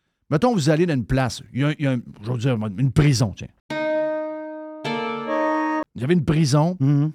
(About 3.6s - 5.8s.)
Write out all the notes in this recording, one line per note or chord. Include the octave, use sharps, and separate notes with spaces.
D#4
A#3 A4 D5
D#4 C#5 D#5